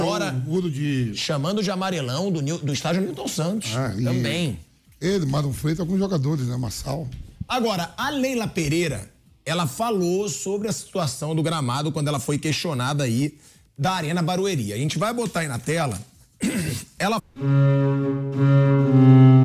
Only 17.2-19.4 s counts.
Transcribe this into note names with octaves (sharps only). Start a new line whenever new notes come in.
C#3
C#3
C3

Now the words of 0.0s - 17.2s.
embora, o muro de. chamando de amarelão do, do estádio Newton Santos. Ah, e também. Ele, Marlon Freitas, alguns jogadores, né? Massal. Agora, a Leila Pereira, ela falou sobre a situação do gramado quando ela foi questionada aí da Arena Barueri. A gente vai botar aí na tela. Ela